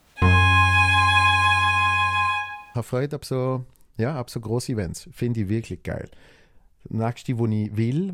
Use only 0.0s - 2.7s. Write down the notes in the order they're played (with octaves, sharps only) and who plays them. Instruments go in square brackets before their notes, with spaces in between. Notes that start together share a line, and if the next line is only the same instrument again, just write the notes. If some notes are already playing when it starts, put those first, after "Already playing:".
[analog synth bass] F#2 [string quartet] G#5 [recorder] C6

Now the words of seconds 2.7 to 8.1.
habe Freude ab so, ja, so große Events. Finde ich wirklich geil. Das nächste, was ich will,